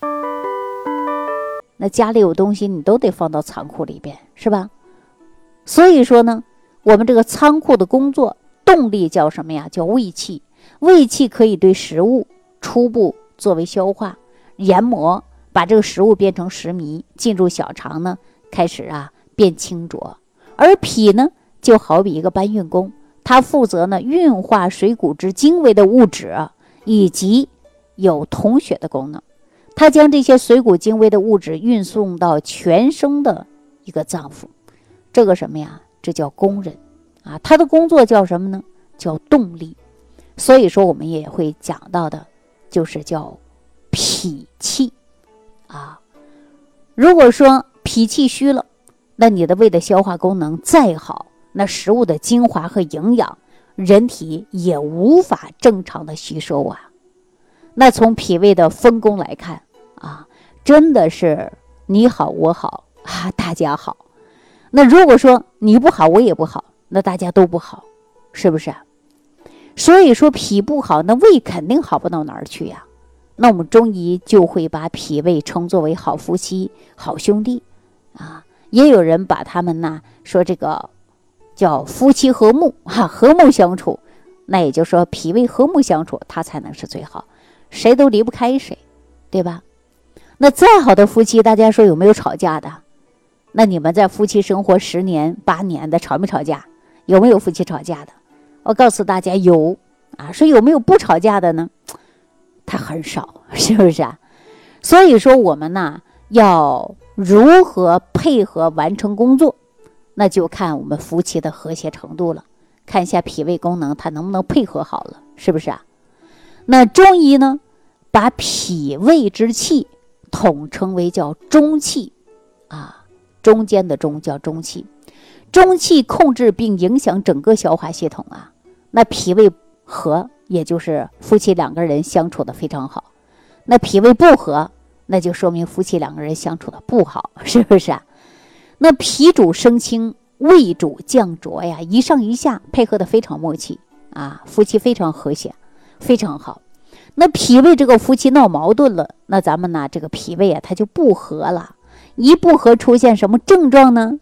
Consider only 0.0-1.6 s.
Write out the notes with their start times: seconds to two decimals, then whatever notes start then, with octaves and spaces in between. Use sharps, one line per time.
0.02 D4 D5 D6
0.23 B4 B5
0.44 G4 B4 B5
0.85 D4 B4 B5
0.98 B5
1.07 D5 D6
1.28 A4 D5 D6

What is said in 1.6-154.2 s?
那家里有东西，你都得放到仓库里边，是吧？所以说呢，我们这个仓库的工作动力叫什么呀？叫胃气。胃气可以对食物初步作为消化、研磨，把这个食物变成食糜，进入小肠呢，开始啊变清浊。而脾呢，就好比一个搬运工，它负责呢运化水谷之精微的物质，以及有统血的功能。它将这些水谷精微的物质运送到全身的一个脏腑，这个什么呀？这叫工人啊！他的工作叫什么呢？叫动力。所以说，我们也会讲到的，就是叫脾气啊。如果说脾气虚了，那你的胃的消化功能再好，那食物的精华和营养，人体也无法正常的吸收啊。那从脾胃的分工来看。啊，真的是你好我好啊，大家好。那如果说你不好，我也不好，那大家都不好，是不是啊？所以说脾不好，那胃肯定好不到哪儿去呀。那我们中医就会把脾胃称作为好夫妻、好兄弟啊。也有人把他们呢说这个叫夫妻和睦 哈，和睦相处。那也就是说脾胃和睦相处，他才能是最好，谁都离不开谁，对吧？那再好的夫妻，大家说有没有吵架的？那你们在夫妻生活十年八年的，吵没吵架？有没有夫妻吵架的？我告诉大家有啊。说有没有不吵架的呢？他很少，是不是啊？所以说我们呢，要如何配合完成工作，那就看我们夫妻的和谐程度了。看一下脾胃功能，它能不能配合好了，是不是啊？那中医呢，把脾胃之气。统称为叫中气，啊，中间的中叫中气，中气控制并影响整个消化系统啊。那脾胃和，也就是夫妻两个人相处的非常好。那脾胃不和，那就说明夫妻两个人相处的不好，是不是啊？那脾主升清，胃主降浊呀，一上一下配合的非常默契啊，夫妻非常和谐，非常好。那脾胃这个夫妻闹矛盾了，那咱们呢这个脾胃啊，它就不和了。一不和出现什么症状呢？